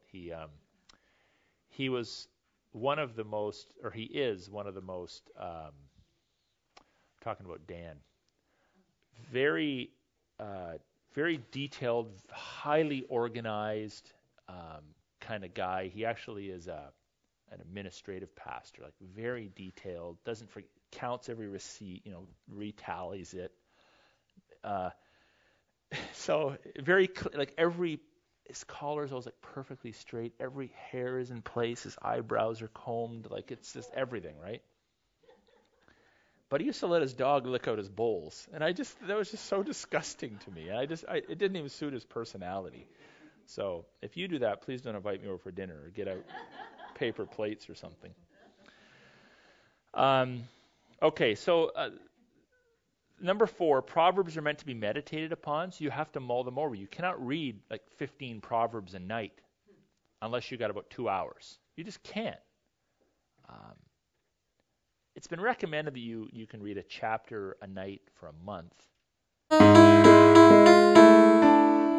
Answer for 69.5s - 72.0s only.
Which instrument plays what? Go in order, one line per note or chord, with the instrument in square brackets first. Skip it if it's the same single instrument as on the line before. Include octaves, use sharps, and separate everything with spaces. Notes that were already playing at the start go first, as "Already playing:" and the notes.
Already playing: [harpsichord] D#4
[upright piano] G#2
[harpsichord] E4
[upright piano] G#3 [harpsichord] E4
[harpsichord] E4
[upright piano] G#3
[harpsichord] F4
[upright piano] A3 [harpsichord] E4
[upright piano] D4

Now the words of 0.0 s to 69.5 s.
He um, he was one of the most, or he is one of the most. Um, talking about Dan, very uh, very detailed, highly organized um, kind of guy. He actually is a an administrative pastor, like very detailed. Doesn't forget, counts every receipt, you know, retallies it. Uh, so very like every his collar is always like perfectly straight. Every hair is in place. His eyebrows are combed. Like it's just everything, right? But he used to let his dog lick out his bowls, and I just that was just so disgusting to me. And I just I, it didn't even suit his personality. So if you do that, please don't invite me over for dinner or get out paper plates or something. Um, okay, so uh, number four, proverbs are meant to be meditated upon, so you have to mull them over. You cannot read like 15 proverbs a night unless you got about two hours. You just can't. Um, it's been recommended that you, you can read a chapter a night for a month